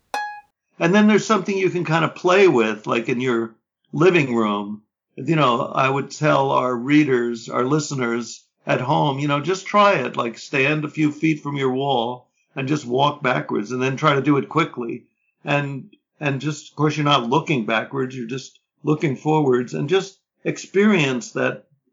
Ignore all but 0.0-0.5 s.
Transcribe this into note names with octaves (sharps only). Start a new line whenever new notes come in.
G#5